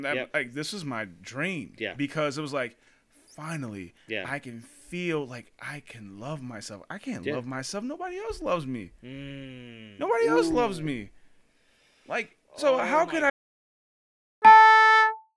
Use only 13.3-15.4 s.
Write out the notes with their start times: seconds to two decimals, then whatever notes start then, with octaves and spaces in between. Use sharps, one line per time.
14.45 A4 A5